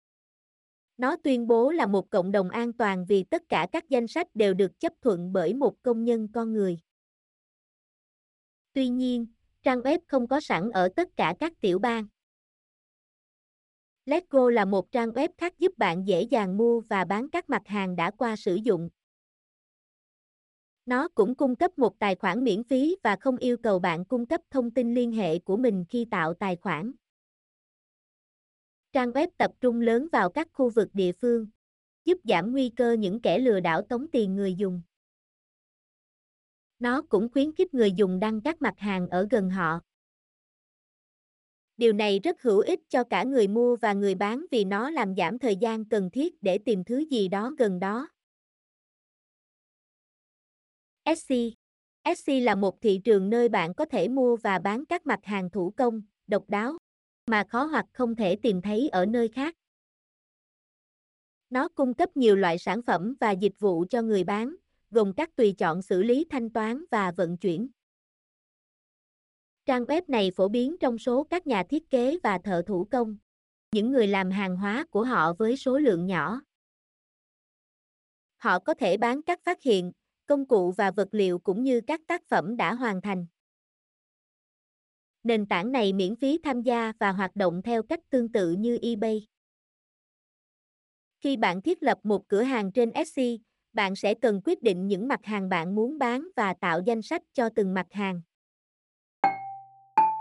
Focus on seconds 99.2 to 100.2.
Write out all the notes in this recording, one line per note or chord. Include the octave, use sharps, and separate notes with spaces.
G5
A5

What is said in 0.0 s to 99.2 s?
Nó tuyên bố là một cộng đồng an toàn vì tất cả các danh sách đều được chấp thuận bởi một công nhân con người. Tuy nhiên, trang web không có sẵn ở tất cả các tiểu bang. Letgo là một trang web khác giúp bạn dễ dàng mua và bán các mặt hàng đã qua sử dụng. Nó cũng cung cấp một tài khoản miễn phí và không yêu cầu bạn cung cấp thông tin liên hệ của mình khi tạo tài khoản. Trang web tập trung lớn vào các khu vực địa phương, giúp giảm nguy cơ những kẻ lừa đảo tống tiền người dùng. Nó cũng khuyến khích người dùng đăng các mặt hàng ở gần họ. Điều này rất hữu ích cho cả người mua và người bán vì nó làm giảm thời gian cần thiết để tìm thứ gì đó gần đó. Etsy Etsy là một thị trường nơi bạn có thể mua và bán các mặt hàng thủ công, độc đáo, mà khó hoặc không thể tìm thấy ở nơi khác. Nó cung cấp nhiều loại sản phẩm và dịch vụ cho người bán, gồm các tùy chọn xử lý thanh toán và vận chuyển. Trang web này phổ biến trong số các nhà thiết kế và thợ thủ công, những người làm hàng hóa của họ với số lượng nhỏ. Họ có thể bán các phát hiện, công cụ và vật liệu cũng như các tác phẩm đã hoàn thành. Nền tảng này miễn phí tham gia và hoạt động theo cách tương tự như eBay. Khi bạn thiết lập một cửa hàng trên Etsy, bạn sẽ cần quyết định những mặt hàng bạn muốn bán và tạo danh sách cho từng mặt hàng.